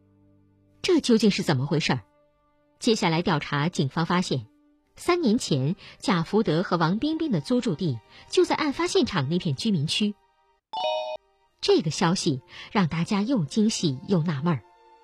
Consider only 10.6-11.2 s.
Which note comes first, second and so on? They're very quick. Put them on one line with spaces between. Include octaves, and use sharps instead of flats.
A5 F#5 A#5 D#5